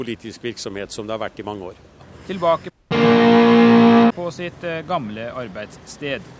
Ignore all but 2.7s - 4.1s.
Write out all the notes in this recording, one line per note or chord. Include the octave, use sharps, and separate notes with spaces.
A#3 D4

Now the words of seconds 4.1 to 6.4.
på sitt eh, gamle arbeidssted.